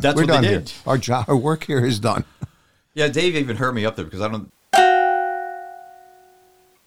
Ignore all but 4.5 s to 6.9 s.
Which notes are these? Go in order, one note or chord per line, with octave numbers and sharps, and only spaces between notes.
F#4 F5 G5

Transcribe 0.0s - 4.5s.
That's We're done did. here. Our job, our work here is done." Yeah, Dave even heard me up there because I don't.